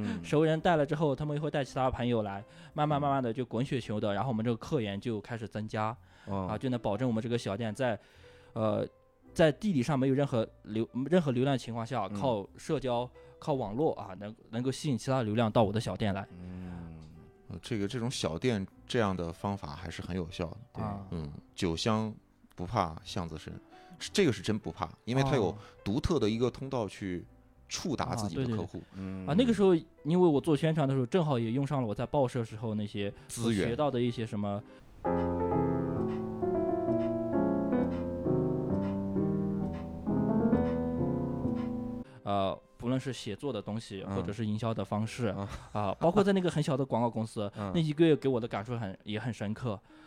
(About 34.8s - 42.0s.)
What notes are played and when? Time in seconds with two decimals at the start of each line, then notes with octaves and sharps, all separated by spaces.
35.05 F2 G#4
35.40 A4
35.51 C3 E3 G#4
35.96 A2 F#4
36.42 F#3 F4
36.55 E4
36.69 F4
36.88 A#2 E4
37.33 F3 G#3 C#4
37.72 B3
37.78 F2 C4
38.25 C3 D#3 F#3
38.70 G2
39.16 D#3 G3
39.61 E2
40.06 C3 E3 G#3
40.17 G#3
40.29 A3
40.40 A#3
40.52 E2 B3
40.98 C#3 F3
41.44 A2 B3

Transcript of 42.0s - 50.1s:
呃，不论是写作的东西，或者是营销的方式，啊，包括在那个很小的广告公司，那一个月给我的感触很也很深刻，